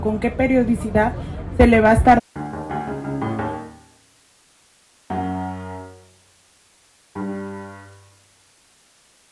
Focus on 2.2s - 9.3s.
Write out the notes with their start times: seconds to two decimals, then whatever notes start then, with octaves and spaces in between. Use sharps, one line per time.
2.36 D2 D3
2.53 D#2 D#3
2.70 D2 D3
2.87 C#2 C#3
3.04 C#2 C#3
3.21 A1 A2
3.39 D#2 D#3
5.10 F#2 F#3
7.15 G2 G3